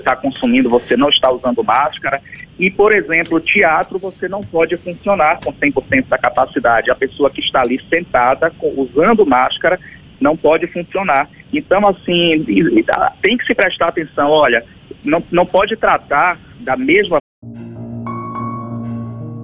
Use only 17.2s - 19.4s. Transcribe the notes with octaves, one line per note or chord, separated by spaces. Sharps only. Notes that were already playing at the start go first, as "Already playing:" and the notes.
A#1
F3
A#1
A#1
F3 C#6
A#1
A#2 C#6
A#2
A#1
A#1
A#1
D#3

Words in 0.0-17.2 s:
está consumindo, você não está usando máscara. E, por exemplo, teatro, você não pode funcionar com 100% da capacidade. A pessoa que está ali sentada, usando máscara, não pode funcionar. Então, assim, tem que se prestar atenção, olha, não, não pode tratar da mesma